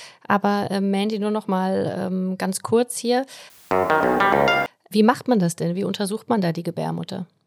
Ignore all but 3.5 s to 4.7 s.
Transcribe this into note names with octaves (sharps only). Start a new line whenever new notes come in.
F#2
D#3
B1
G3
C#2
F5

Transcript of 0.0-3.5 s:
Aber äh, Mandy, nur nochmal ähm, ganz kurz hier.